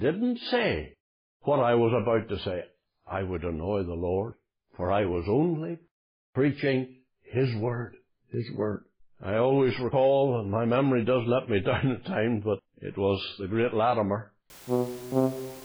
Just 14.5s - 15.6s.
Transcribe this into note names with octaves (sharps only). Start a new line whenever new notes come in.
B2
C3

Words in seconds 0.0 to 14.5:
didn't say what I was about to say, I would annoy the Lord, for I was only preaching His Word, His Word. I always recall, and my memory does let me down at times, but it was the great Latimer,